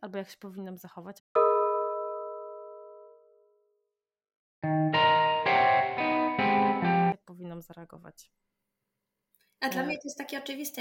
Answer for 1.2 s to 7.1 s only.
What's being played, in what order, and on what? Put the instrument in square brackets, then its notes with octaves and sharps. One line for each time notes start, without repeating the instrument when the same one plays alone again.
[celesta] G#4 A#4 D#5 B5 D#6 E6
[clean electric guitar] D#3
A#4 D#5 A#5 C6
G4 C5 C#5 E5 F#5 G5
B3 D#4
G#3 B3 C4 G4
F3 G4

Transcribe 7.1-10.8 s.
jak powinnam zareagować. A dla e. mnie to jest takie oczywiste.